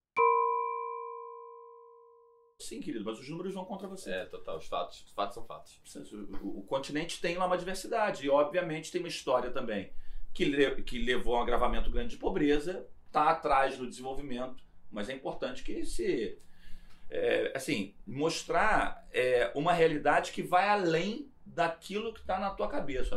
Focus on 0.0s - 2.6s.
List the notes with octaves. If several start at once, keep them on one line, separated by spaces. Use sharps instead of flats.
A#4 B5 C6 D7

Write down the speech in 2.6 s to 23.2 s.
Sim, querido, mas os números vão contra você. É, total. Os fatos, os fatos são fatos. O, o, o continente tem lá uma diversidade. E, obviamente, tem uma história também que, le, que levou a um agravamento grande de pobreza. Está atrás do desenvolvimento. Mas é importante que se. É, assim, mostrar é, uma realidade que vai além daquilo que está na tua cabeça.